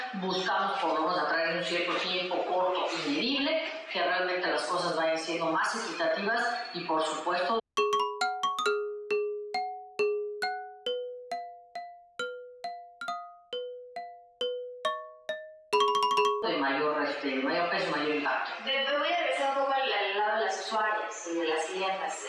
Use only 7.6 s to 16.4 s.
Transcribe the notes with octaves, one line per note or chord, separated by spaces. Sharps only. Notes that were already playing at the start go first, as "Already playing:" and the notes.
G#4 C#6
C#6
B5
F#5 F6
C#6
D#6
G#4 F6
G#4
F#5
G#4
F#5 F#6
B4
F5
F5
B4 F6
F5
F6
F5 D#6
B4
F5
B4
D#5 C#6
D#5
G#4 B5
C#6
B5
C#6
B5
C#6
G#4 B5
C#6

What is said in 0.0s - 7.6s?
buscamos por lo menos a través de un cierto tiempo corto y medible que realmente las cosas vayan siendo más equitativas y por supuesto